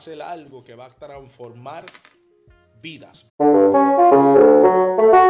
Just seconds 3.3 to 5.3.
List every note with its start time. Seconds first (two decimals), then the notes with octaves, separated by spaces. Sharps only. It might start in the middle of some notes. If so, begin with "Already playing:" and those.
3.40 D3
3.53 G2
3.74 C#4
3.98 F4
4.12 C#3
4.36 D2
4.63 F#3
4.98 A3
5.13 F#4